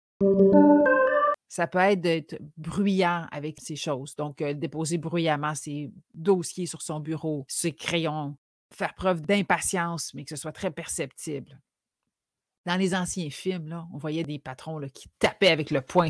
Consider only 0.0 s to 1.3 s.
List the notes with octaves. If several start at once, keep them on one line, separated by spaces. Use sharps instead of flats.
G3
G3
D4
C5
D5